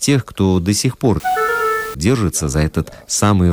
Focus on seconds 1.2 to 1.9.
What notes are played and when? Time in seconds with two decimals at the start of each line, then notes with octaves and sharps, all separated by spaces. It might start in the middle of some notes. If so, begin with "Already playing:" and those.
1.25 F#5
1.36 A4
1.48 A#4
1.60 A4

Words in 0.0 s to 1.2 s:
тех, кто до сих пор